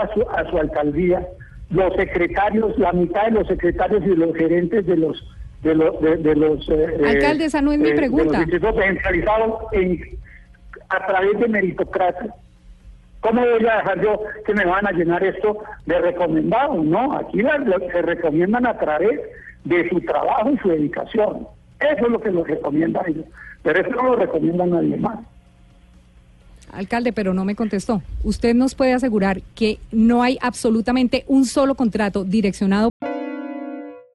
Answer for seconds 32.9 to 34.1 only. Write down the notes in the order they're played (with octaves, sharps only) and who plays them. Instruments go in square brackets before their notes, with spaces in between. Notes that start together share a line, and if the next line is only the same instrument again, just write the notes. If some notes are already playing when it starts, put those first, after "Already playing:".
[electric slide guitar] C4 D#4 [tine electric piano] D4 [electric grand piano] B4 C#5 F5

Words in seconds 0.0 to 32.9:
a su, a su alcaldía los secretarios, la mitad de los secretarios y los gerentes de los de los de, de los eh, Alcalde, esa no es mi de- de pregunta. los institutos descentralizados en, a través de meritocracia. ¿Cómo voy a dejar yo que me van a llenar esto de recomendados? No, aquí la- se recomiendan a través de su trabajo y su dedicación. Eso es lo que los recomiendan ellos. Pero eso no lo recomienda nadie más. Alcalde, pero no me contestó. ¿Usted nos puede asegurar que no hay absolutamente un solo contrato direccionado